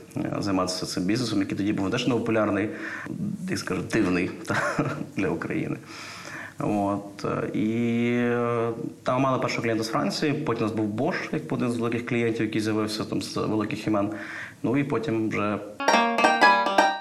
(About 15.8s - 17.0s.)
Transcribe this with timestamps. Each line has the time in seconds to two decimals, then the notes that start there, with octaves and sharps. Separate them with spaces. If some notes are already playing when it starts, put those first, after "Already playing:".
Already playing: C#4
15.88 G5 A#5
15.93 A#3
16.18 A#3
16.24 G5 A#5
16.41 G3 G#5 B5
16.66 G3
16.78 G5 A#5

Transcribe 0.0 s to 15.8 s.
е, займатися цим бізнесом, який тоді був теж непопулярний, як скажу, дивний та, для України. От, і е, там мали першого клієнта з Франції, потім у нас був Bosch, як один з великих клієнтів, який з'явився там з великих імен. Ну і потім вже